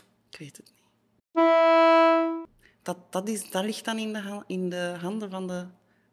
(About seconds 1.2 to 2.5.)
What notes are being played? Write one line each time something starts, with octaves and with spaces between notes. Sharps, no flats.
E4